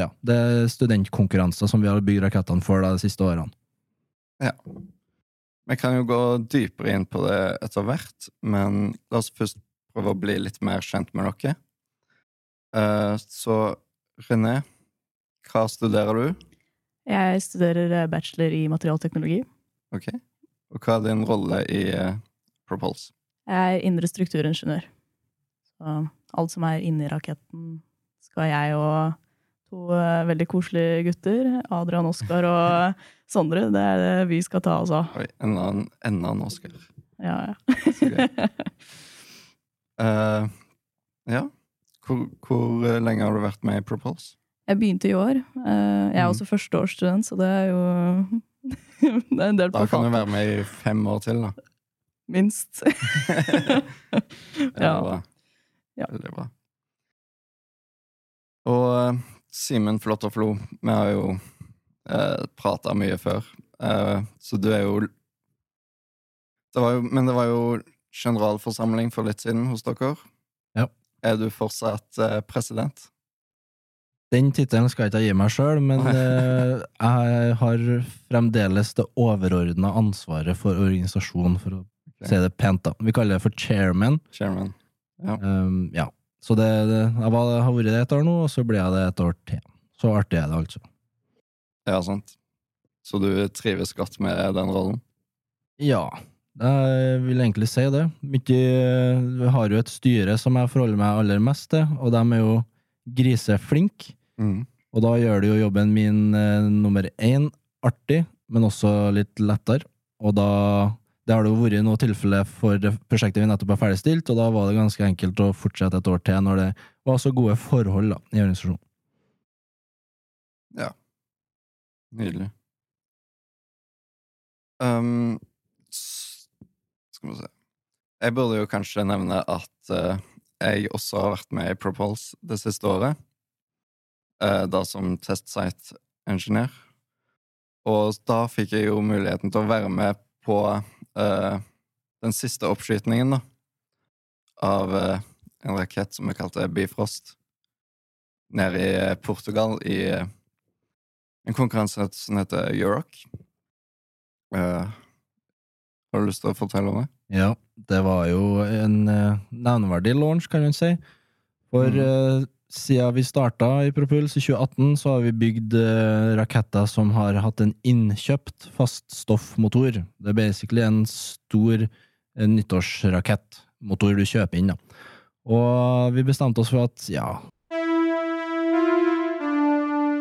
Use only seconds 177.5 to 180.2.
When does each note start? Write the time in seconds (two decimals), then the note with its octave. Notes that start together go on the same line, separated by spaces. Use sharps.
177.70 E4
178.38 E4
178.72 F4
179.06 E4
179.40 D4